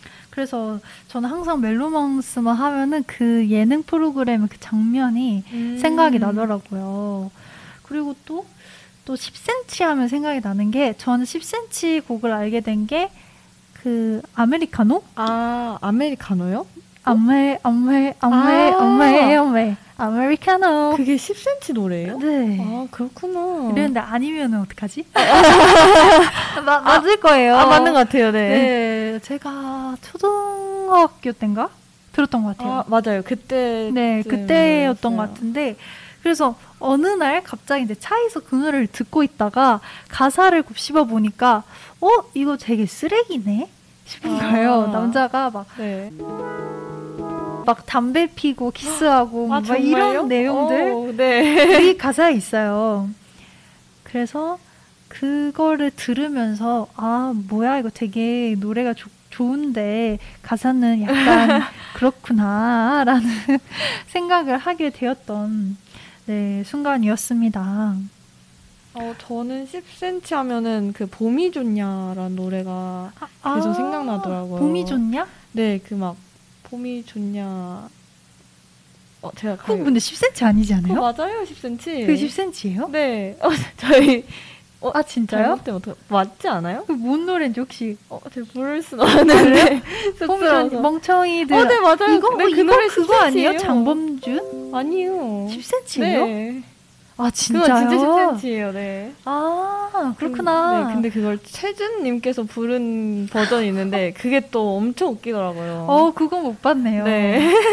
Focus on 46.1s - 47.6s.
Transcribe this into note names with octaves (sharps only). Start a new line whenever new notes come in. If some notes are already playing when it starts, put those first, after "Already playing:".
Already playing: D#3
E4 G#4
G#3 A4
G#4 B4
D#3 F#4 A4
D#3
G#3 E4 G#4
E4
D#4 F#4
D#3